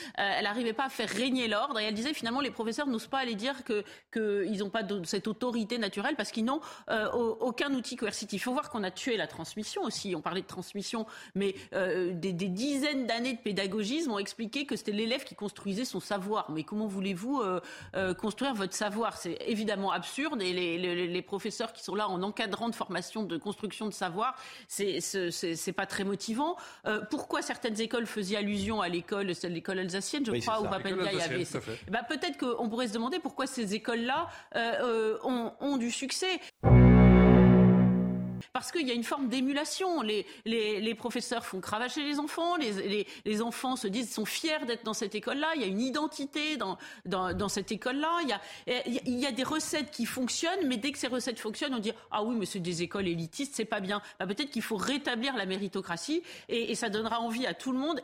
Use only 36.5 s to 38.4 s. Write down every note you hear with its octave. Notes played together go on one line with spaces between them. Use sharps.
B1 B2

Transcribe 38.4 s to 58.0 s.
Parce qu'il y a une forme d'émulation. Les, les, professeurs font cravacher les enfants, les, les, enfants se disent, sont fiers d'être dans cette école-là. Il y a une identité dans, dans, cette école-là. Il y, a, il y a des recettes qui fonctionnent, mais dès que ces recettes fonctionnent, on dit ah oui, mais c'est des écoles élitistes, c'est pas bien. Bah, peut-être qu'il faut rétablir la méritocratie et, ça donnera envie à tout le monde,